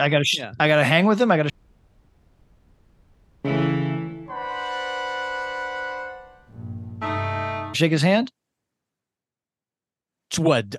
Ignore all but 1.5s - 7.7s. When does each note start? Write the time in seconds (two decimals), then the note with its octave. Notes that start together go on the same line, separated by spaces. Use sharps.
3.45 C#3 E3 A3 E4
4.29 D4 B4 C5 F#5 B5
6.48 A#1 G2
7.02 G2 C3 A3 D#4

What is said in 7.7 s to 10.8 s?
shake his hand. What,